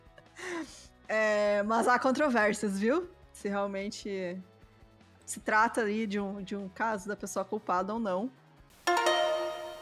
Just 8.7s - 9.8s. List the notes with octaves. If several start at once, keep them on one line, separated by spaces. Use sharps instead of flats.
F4
A#4
D#5